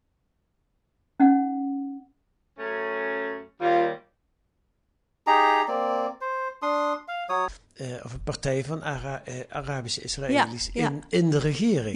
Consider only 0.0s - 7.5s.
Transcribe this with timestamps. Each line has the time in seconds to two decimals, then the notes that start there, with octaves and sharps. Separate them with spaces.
1.20 C#4 D#4 F#5
2.58 F#2 A3 C#4
3.60 D#2 G3 F4
5.27 D#4 G4 G#4 A#5
5.68 A#3 C4 D5
6.21 C5
6.62 D4 C6 D#6
7.08 F5
7.29 F#3 C#5 D#6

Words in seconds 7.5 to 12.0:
Uh, of een partij van Ara Arabische Israëli's Ja, in, in de regering.